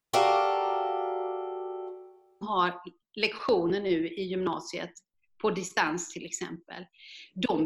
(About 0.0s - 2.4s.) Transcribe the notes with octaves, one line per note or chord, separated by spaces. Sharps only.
F#4 G4 A4 A#4 D5 F5